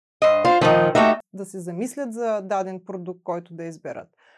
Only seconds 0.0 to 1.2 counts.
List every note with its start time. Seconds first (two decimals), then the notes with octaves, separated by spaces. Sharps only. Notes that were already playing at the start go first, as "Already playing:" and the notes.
0.22 G2 C5 D#5
0.45 F4 C5
0.61 A#2 D#3 F3 D#4 D#5
0.95 A3 D#4 F#4 G4 E5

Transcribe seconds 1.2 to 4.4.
да се замислят за даден продукт, който да изберат.